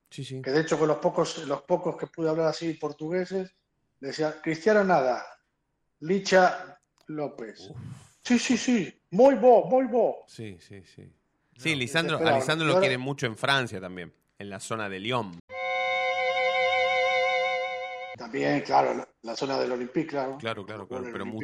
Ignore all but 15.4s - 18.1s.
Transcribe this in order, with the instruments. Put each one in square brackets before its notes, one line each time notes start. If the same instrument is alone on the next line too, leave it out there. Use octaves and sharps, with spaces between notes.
[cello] C5 F#5